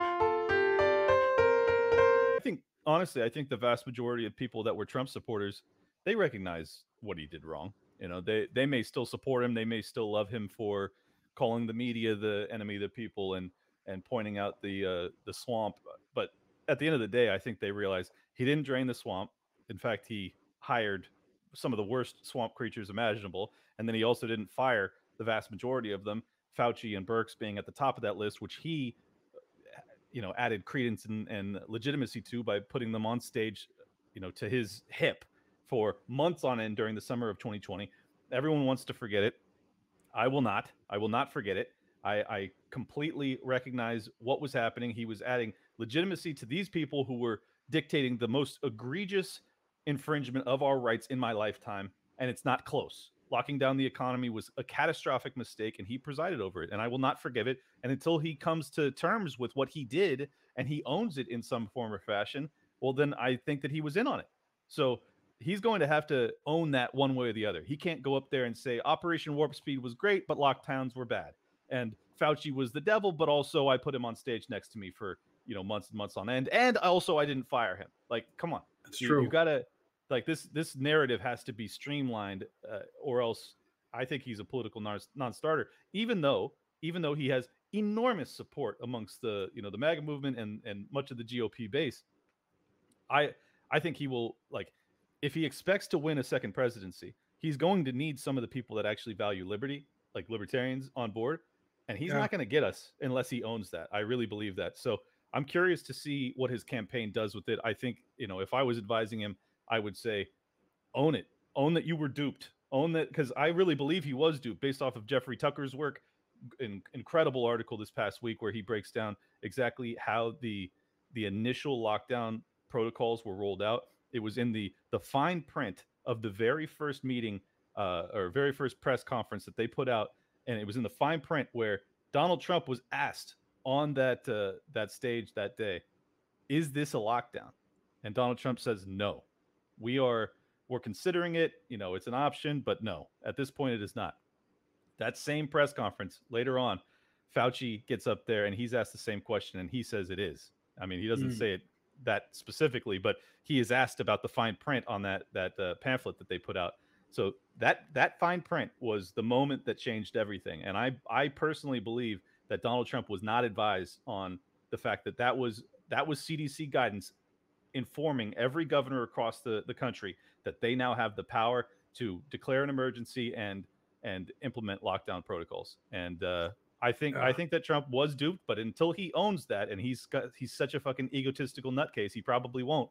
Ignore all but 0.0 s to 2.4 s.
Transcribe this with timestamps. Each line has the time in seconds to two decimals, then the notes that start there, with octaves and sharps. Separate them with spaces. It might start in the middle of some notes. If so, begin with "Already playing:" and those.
Already playing: F4
0.20 A4
0.49 G4
0.79 D5
1.08 C5
1.38 A#4
1.67 A#4
1.92 A#4
1.98 C5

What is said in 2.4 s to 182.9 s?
think honestly, I think the vast majority of people that were Trump supporters, they recognize what he did wrong. You know, they they may still support him. They may still love him for calling the media the enemy of the people and and pointing out the uh, the swamp. But at the end of the day, I think they realize he didn't drain the swamp. In fact, he hired some of the worst swamp creatures imaginable, and then he also didn't fire the vast majority of them. Fauci and Birx being at the top of that list, which he, you know, added credence and, and legitimacy to by putting them on stage, you know, to his hip for months on end during the summer of 2020. Everyone wants to forget it. I will not. I will not forget it. I, I completely recognize what was happening. He was adding legitimacy to these people who were dictating the most egregious infringement of our rights in my lifetime, and it's not close. Locking down the economy was a catastrophic mistake, and he presided over it, and I will not forgive it. And until he comes to terms with what he did and he owns it in some form or fashion, well, then I think that he was in on it. So he's going to have to own that one way or the other. He can't go up there and say Operation Warp Speed was great, but lockdowns were bad. And Fauci was the devil, but also I put him on stage next to me for you know months and months on end. And also I didn't fire him. Like, come on, That's you, true. You gotta like this. This narrative has to be streamlined, uh, or else I think he's a political non-starter. Even though, even though he has enormous support amongst the you know the MAGA movement and and much of the GOP base, I I think he will like if he expects to win a second presidency, he's going to need some of the people that actually value liberty, like libertarians, on board. And he's yeah. not going to get us unless he owns that. I really believe that. So I'm curious to see what his campaign does with it. I think, you know, if I was advising him, I would say, own it. Own that you were duped. Own that because I really believe he was duped based off of Jeffrey Tucker's work. An incredible article this past week where he breaks down exactly how the the initial lockdown protocols were rolled out it was in the the fine print of the very first meeting uh, or very first press conference that they put out, and it was in the fine print where Donald Trump was asked on that uh, that stage that day, "Is this a lockdown?" And Donald Trump says, "No, we are we're considering it. You know, it's an option, but no, at this point, it is not." That same press conference later on, Fauci gets up there and he's asked the same question, and he says it is. I mean, he doesn't mm. say it that specifically, but he is asked about the fine print on that that uh, pamphlet that they put out. So that that fine print was the moment that changed everything. And I I personally believe that Donald Trump was not advised on the fact that that was that was CDC guidance informing every governor across the, the country that they now have the power to declare an emergency and and implement lockdown protocols. And uh, I think uh, I think that Trump was duped, but until he owns that, and he's got he's such a fucking egotistical nutcase, he probably won't.